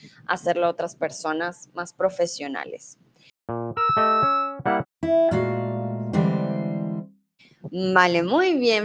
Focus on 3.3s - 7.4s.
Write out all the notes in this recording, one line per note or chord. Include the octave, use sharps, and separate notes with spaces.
A#2
A#4 E6
A3 G4 D#5
C#4
G3 A#3 E4 F#5
E4
A#2 G#3 A3 F#4 F5
D3 E3 G3 G#3 C4 C5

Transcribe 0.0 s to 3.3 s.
hacerlo otras personas más profesionales.